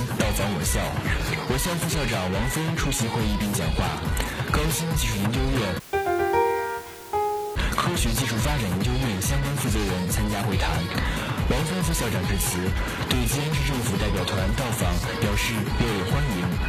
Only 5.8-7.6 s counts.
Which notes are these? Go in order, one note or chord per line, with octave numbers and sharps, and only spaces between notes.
G4
F4
G4
A#4
G#4